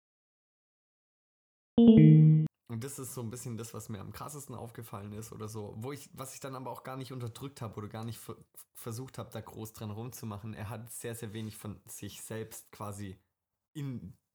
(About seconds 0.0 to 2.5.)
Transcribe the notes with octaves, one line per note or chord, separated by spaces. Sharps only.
A#3
A3
D#3